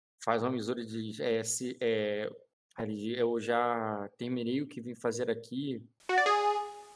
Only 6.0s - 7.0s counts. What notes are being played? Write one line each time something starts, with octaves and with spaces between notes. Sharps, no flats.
F#4
D5
G#4